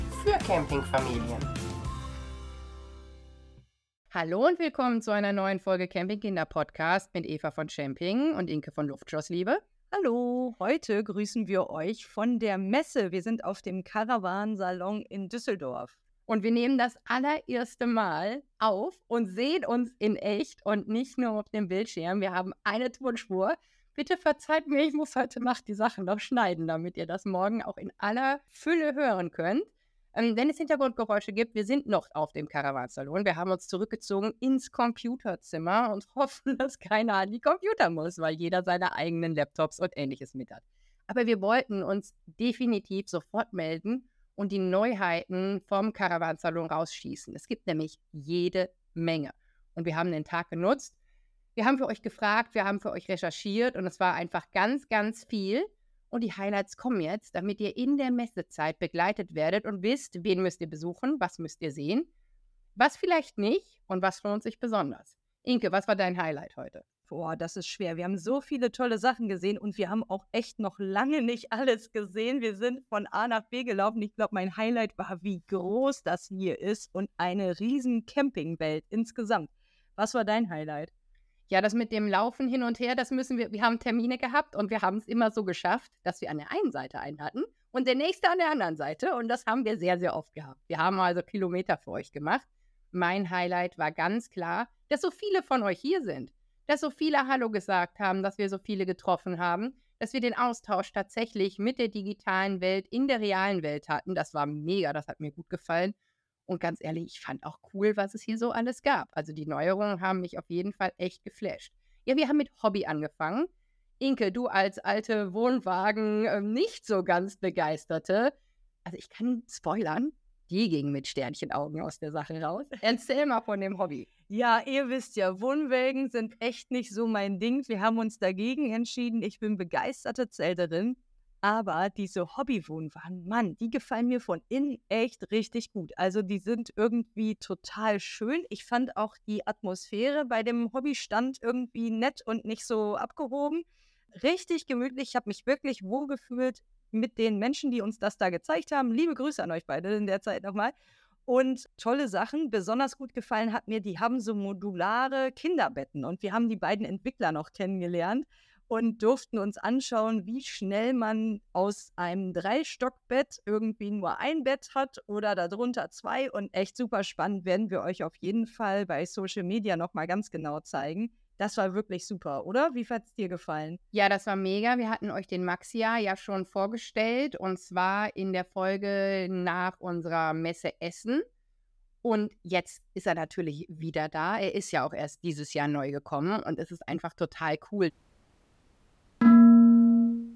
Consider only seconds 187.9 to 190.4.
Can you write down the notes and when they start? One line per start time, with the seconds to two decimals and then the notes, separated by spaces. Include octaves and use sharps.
189.21 A#3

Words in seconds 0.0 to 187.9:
für Campingfamilien. Hallo und willkommen zu einer neuen Folge Campingkinder Podcast mit Eva von Camping und Inke von Luftschlossliebe. Hallo, heute grüßen wir euch von der Messe. Wir sind auf dem Caravan-Salon in Düsseldorf. Und wir nehmen das allererste Mal auf und sehen uns in echt und nicht nur auf dem Bildschirm. Wir haben eine Tonspur. Bitte verzeiht mir, ich muss heute Nacht die Sachen noch schneiden, damit ihr das morgen auch in aller Fülle hören könnt. Ähm, wenn es Hintergrundgeräusche gibt, wir sind noch auf dem Caravansalon. Wir haben uns zurückgezogen ins Computerzimmer und hoffen, dass keiner an die Computer muss, weil jeder seine eigenen Laptops und ähnliches mit hat. Aber wir wollten uns definitiv sofort melden und die Neuheiten vom Caravansalon rausschießen. Es gibt nämlich jede Menge. Und wir haben den Tag genutzt. Wir haben für euch gefragt, wir haben für euch recherchiert und es war einfach ganz, ganz viel. Und die Highlights kommen jetzt, damit ihr in der Messezeit begleitet werdet und wisst, wen müsst ihr besuchen, was müsst ihr sehen, was vielleicht nicht und was lohnt sich besonders. Inke, was war dein Highlight heute? Boah, das ist schwer. Wir haben so viele tolle Sachen gesehen und wir haben auch echt noch lange nicht alles gesehen. Wir sind von A nach B gelaufen. Ich glaube, mein Highlight war, wie groß das hier ist und eine riesen Campingwelt insgesamt. Was war dein Highlight? Ja, das mit dem Laufen hin und her, das müssen wir, wir haben Termine gehabt und wir haben es immer so geschafft, dass wir an der einen Seite einen hatten und der nächste an der anderen Seite und das haben wir sehr, sehr oft gehabt. Wir haben also Kilometer für euch gemacht. Mein Highlight war ganz klar, dass so viele von euch hier sind dass so viele Hallo gesagt haben, dass wir so viele getroffen haben, dass wir den Austausch tatsächlich mit der digitalen Welt in der realen Welt hatten. Das war mega, das hat mir gut gefallen. Und ganz ehrlich, ich fand auch cool, was es hier so alles gab. Also die Neuerungen haben mich auf jeden Fall echt geflasht. Ja, wir haben mit Hobby angefangen. Inke, du als alte Wohnwagen äh, nicht so ganz begeisterte. Also ich kann spoilern, die ging mit Sternchenaugen aus der Sache raus. Erzähl mal von dem Hobby. Ja, ihr wisst ja, Wohnwägen sind echt nicht so mein Ding. Wir haben uns dagegen entschieden. Ich bin begeisterte Zelterin. Aber diese Hobbywohnwagen, Mann, die gefallen mir von innen echt richtig gut. Also die sind irgendwie total schön. Ich fand auch die Atmosphäre bei dem Hobbystand irgendwie nett und nicht so abgehoben. Richtig gemütlich. Ich habe mich wirklich wohlgefühlt mit den Menschen, die uns das da gezeigt haben. Liebe Grüße an euch beide in der Zeit nochmal. Und tolle Sachen. Besonders gut gefallen hat mir, die haben so modulare Kinderbetten. Und wir haben die beiden Entwickler noch kennengelernt und durften uns anschauen, wie schnell man aus einem Drei-Stock-Bett irgendwie nur ein Bett hat oder darunter zwei. Und echt super spannend werden wir euch auf jeden Fall bei Social Media nochmal ganz genau zeigen. Das war wirklich super, oder? Wie hat es dir gefallen? Ja, das war mega. Wir hatten euch den Maxia ja schon vorgestellt und zwar in der Folge nach unserer Messe Essen. Und jetzt ist er natürlich wieder da. Er ist ja auch erst dieses Jahr neu gekommen und es ist einfach total cool.